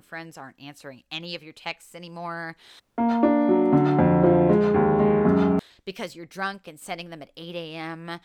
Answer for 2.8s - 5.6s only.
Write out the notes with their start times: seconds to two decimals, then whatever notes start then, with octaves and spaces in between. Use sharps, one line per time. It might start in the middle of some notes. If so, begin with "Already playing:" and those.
2.98 A#3
3.23 D4
3.48 F#3
3.72 D3
3.99 F2
4.23 F3
4.49 G#3
4.74 D#2
4.99 G#3
5.25 F#2